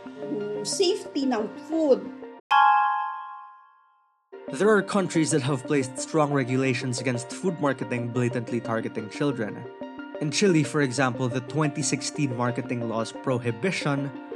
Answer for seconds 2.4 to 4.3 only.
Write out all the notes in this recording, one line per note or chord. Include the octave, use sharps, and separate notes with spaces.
G#5 A5 C6 C#6 F6 G#6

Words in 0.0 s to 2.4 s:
yung safety ng food.